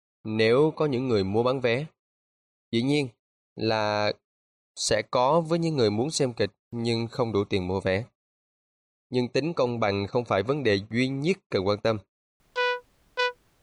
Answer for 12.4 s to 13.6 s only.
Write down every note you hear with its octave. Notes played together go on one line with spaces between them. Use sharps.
B4
B4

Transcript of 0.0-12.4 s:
nếu có những người mua bán vé? Dĩ nhiên, là sẽ có với những người muốn xem kịch nhưng không đủ tiền mua vé. Nhưng tính công bằng không phải vấn đề duy nhất cần quan tâm.